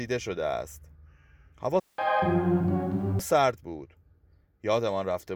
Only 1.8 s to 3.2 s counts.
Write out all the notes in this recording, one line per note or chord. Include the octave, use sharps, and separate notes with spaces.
C5 D#5 G5 G#5
F#2 F3
F#3 C#4
G2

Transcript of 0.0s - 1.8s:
دیده شده است. هوا